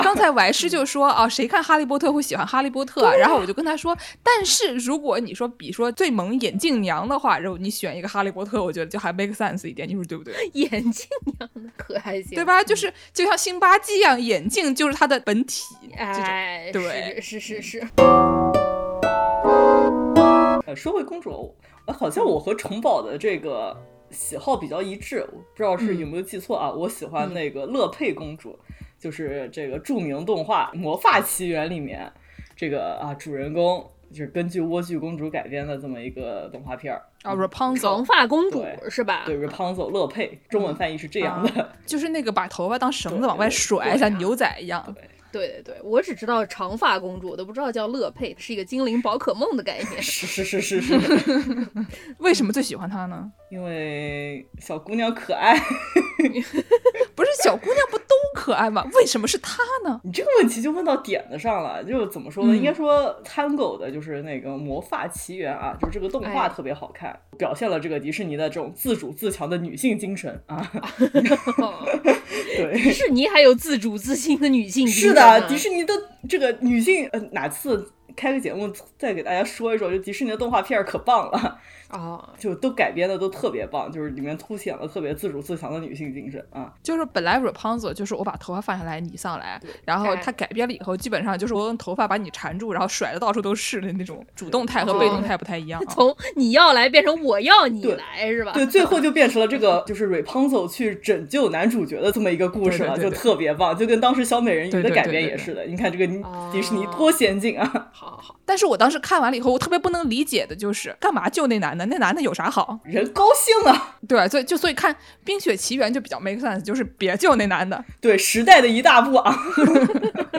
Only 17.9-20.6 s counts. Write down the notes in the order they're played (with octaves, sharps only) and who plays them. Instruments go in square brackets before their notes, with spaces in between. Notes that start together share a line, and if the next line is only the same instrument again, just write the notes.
[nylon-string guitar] E2 C5 C#5 [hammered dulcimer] F#3 D6
[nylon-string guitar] D5
[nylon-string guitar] E5 [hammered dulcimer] F#5 A5
[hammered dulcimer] B3 D#4 [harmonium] C#4 G#4 C5
[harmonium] D#4 E5 G#5 [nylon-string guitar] E4 [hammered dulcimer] B4 C#5 D5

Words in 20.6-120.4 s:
呃，说回公主，好像我和城堡的这个。喜好比较一致，我不知道是有没有记错啊。我喜欢那个乐佩公主，就是这个著名动画《魔发奇缘》里面这个啊主人公，就是根据莴苣公主改编的这么一个动画片儿啊。Rapunzel 长发公主是吧？对，Rapunzel 乐佩，中文翻译是这样的，就是那个把头发当绳子往外甩，像牛仔一样。对对对对，我只知道长发公主，我都不知道叫乐佩，是一个精灵宝可梦的概念。是是是是是。为什么最喜欢她呢？因为小姑娘可爱。不是小姑娘不都可爱吗？为什么是她呢？你这个问题就问到点子上了。就怎么说呢？应该说参狗的就是那个《魔发奇缘》啊，就是这个动画特别好看，表现了这个迪士尼的这种自主自强的女性精神啊。对，迪士尼还有自主自信的女性精神。是的，迪士尼的这个女性，呃，哪次开个节目再给大家说一说？就迪士尼的动画片可棒了。啊， 就都改编的都特别棒，就是里面凸显了特别自主自强的女性精神啊。就是本来 Rapunzel 就是我把头发放下来，你上来，然后他改编了以后，基本上就是我用头发把你缠住，然后甩的到处都是的那种主动态和被动态不太一样。从你要来变成我要你来是吧？对，最后就变成了这个就是 Rapunzel 去拯救男主角的这么一个故事了，就特别棒，就跟当时小美人鱼的改编也是的。你看这个迪士尼多先进啊！好好好，但是我当时看完了以后，我特别不能理解的就是，干嘛救那男的？那男的有啥好？人高兴啊，对？所以就所以看《冰雪奇缘》就比较 make sense，就是别救那男的。对时代的一大步啊。